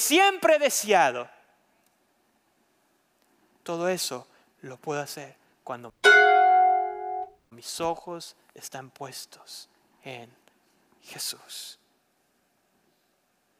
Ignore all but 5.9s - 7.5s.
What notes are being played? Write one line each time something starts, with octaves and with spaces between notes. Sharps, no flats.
F#4 G#4 F5 F#5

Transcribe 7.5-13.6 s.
mis ojos están puestos en Jesús.